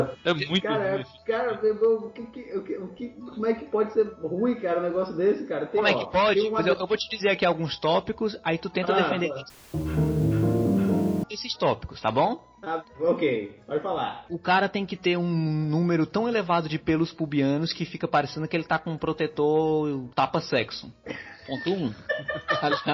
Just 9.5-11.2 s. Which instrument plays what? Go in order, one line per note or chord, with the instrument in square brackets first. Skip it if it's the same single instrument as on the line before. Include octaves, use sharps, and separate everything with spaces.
[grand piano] D#2
D#3 A3 D#4
A2
F3 A#3 D4 F4
G2
F3 A3 D#4 A4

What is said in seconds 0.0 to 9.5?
É muito cara, ruim. Cara, o que, o que, o que, como é que pode ser ruim, cara, um negócio desse, cara? Tem, como é que pode? Uma... Eu, eu, vou te dizer aqui alguns tópicos, aí tu tenta ah, defender tá.